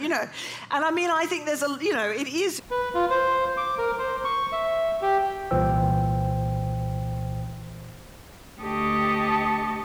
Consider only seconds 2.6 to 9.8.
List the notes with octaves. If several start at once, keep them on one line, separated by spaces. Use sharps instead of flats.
B4
F4
C5
D6
A#4
C5
C#6
E5
G4
C2 A#2 E3 C5 G5 E6
D2 G4 D#5 A5 C#6